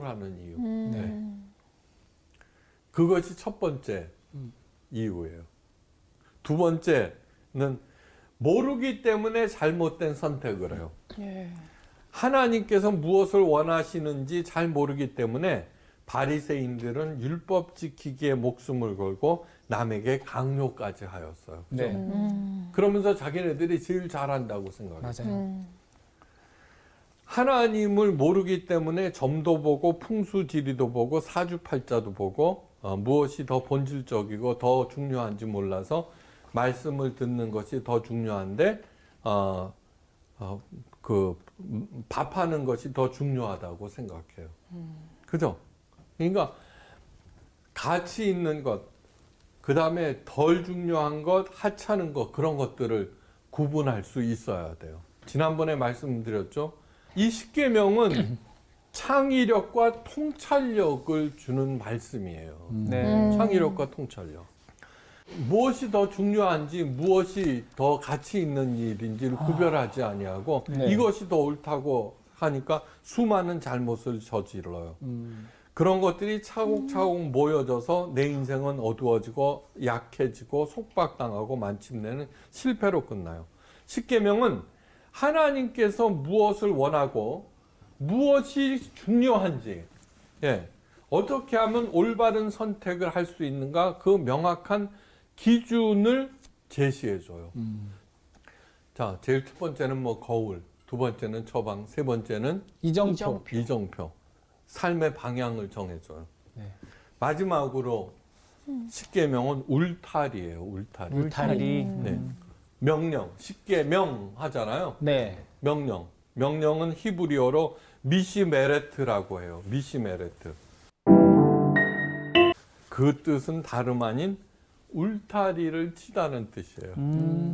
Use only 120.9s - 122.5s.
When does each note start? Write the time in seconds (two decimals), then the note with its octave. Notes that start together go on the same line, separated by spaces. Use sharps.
121.07 F#1 E3 G3
121.37 D3
121.76 A#6
122.35 F4 F5 B6 E7 F#7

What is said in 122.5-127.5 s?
그 뜻은 다름 아닌 울타리를 치다는 뜻이에요.